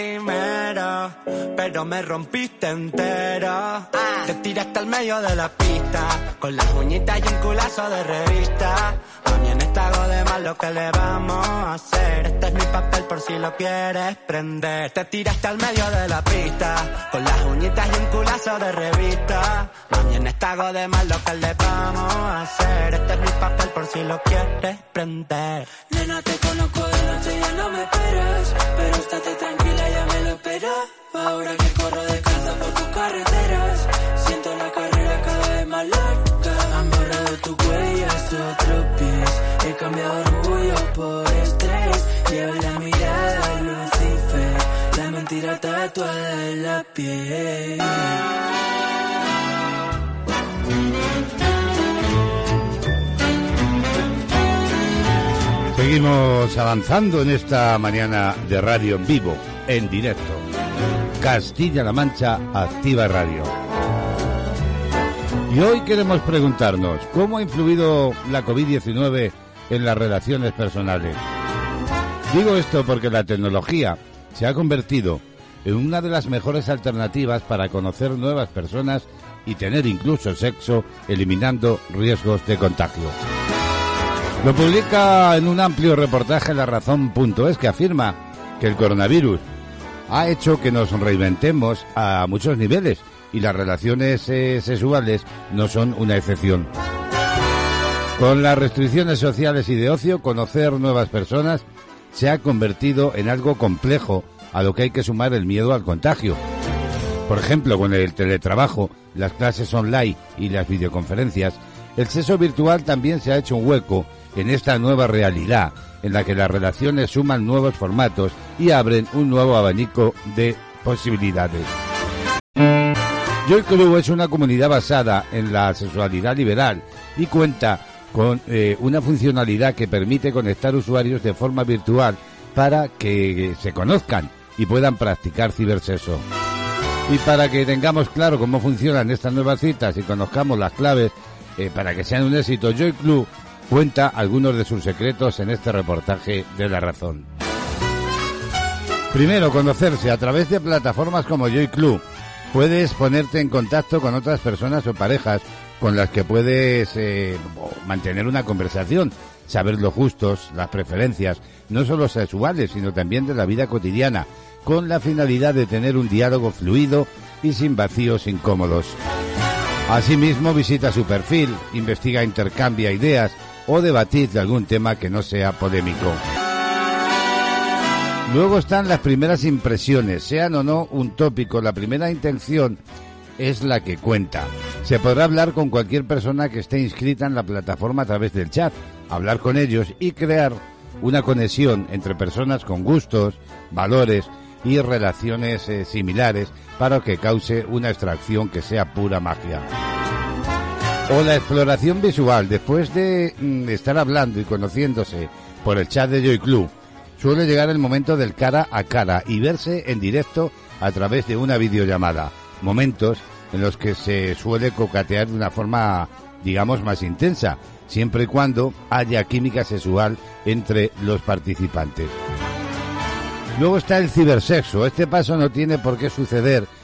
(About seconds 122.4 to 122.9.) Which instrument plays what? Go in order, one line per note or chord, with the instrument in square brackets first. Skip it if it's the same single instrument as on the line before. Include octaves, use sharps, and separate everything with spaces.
[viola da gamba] D3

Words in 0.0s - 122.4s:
Pero me rompiste entero. Te tiraste al medio de la pista. Con las uñitas y un culazo de revista. Mami, en esta hago de mal lo que le vamos a hacer. Este es mi papel por si lo quieres prender. Te tiraste al medio de la pista. Con las uñitas y un culazo de revista. Mami, en esta hago de mal lo que le vamos a hacer. Este es mi papel por si lo quieres prender. Nena, te conozco de noche, ya no me esperas. Pero estate tranquila, ya me lo esperaba. Ahora que corro descalza por tus carreteras, siento la carrera cada vez más larga. Tus huellas, otros pies. He cambiado orgullo por estrés. Llevo la mirada Lucifer, la mentira tatuada en la piel. Seguimos avanzando en esta mañana de radio en vivo, en directo. Castilla-La Mancha Activa Radio. Y hoy queremos preguntarnos, ¿cómo ha influido la COVID-19 en las relaciones personales? Digo esto porque la tecnología se ha convertido en una de las mejores alternativas para conocer nuevas personas y tener incluso sexo, eliminando riesgos de contagio. Lo publica en un amplio reportaje la razón.es que afirma que el coronavirus ha hecho que nos reinventemos a muchos niveles y las relaciones eh, sexuales no son una excepción. Con las restricciones sociales y de ocio, conocer nuevas personas se ha convertido en algo complejo a lo que hay que sumar el miedo al contagio. Por ejemplo, con el teletrabajo, las clases online y las videoconferencias, el sexo virtual también se ha hecho un hueco en esta nueva realidad en la que las relaciones suman nuevos formatos y abren un nuevo abanico de posibilidades.